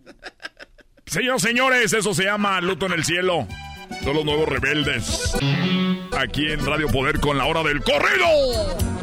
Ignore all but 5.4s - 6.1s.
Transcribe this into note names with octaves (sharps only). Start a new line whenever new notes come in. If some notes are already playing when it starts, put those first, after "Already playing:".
C#3
F2
F#3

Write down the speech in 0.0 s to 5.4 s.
Señoras, señores, eso se llama Luto en el Cielo. Son los nuevos rebeldes.